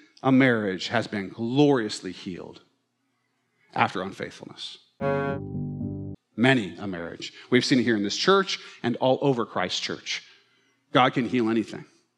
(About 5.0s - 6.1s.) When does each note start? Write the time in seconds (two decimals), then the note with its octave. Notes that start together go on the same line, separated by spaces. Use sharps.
5.01 G1 C#3
5.27 G2 G3
5.54 G1
5.80 G2 G3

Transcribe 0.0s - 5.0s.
a marriage has been gloriously healed after unfaithfulness.